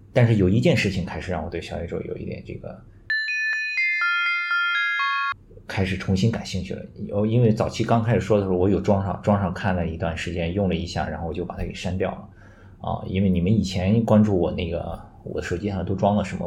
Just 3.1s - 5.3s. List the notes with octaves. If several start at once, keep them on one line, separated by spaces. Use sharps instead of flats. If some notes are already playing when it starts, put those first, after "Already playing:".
Already playing: A6
D#7
A6
C7
F6
C7
F6
G#6
C#6